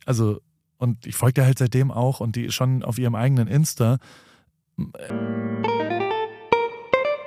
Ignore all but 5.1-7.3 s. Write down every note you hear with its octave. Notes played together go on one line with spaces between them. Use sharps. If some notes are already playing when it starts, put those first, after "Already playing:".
Already playing: A2 G3 A#3
A4
A#4
D#4
F4
G4
A4
A#4
C5
D5